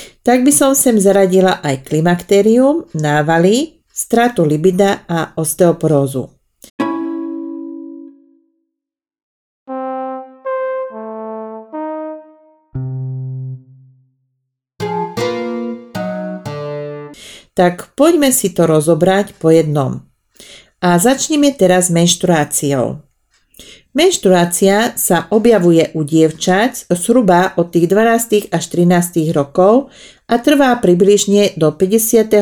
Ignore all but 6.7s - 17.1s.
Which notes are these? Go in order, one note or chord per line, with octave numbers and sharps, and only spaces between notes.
C#4 E4 B5
C4
C5
A3
D#4
C3
F3 G#4
A#3 F4 B4
F#3 D#4
D3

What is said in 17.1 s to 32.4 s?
Tak poďme si to rozobrať po jednom. A začneme teraz menštruáciou. Menštruácia sa objavuje u dievčat zhruba od tých 12 až 13 rokov a trvá približne do 50.